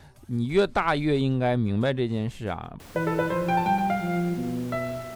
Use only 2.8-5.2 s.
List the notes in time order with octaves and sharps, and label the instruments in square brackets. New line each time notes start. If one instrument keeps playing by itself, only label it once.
[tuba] E3 [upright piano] B4
[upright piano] A4
B4
[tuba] F3 [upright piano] C5
[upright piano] G5
A5
[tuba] G3 [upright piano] G5
[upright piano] G5
F5
[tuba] F3
B2
[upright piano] E5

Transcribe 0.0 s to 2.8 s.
你越大越应该明白这件事啊。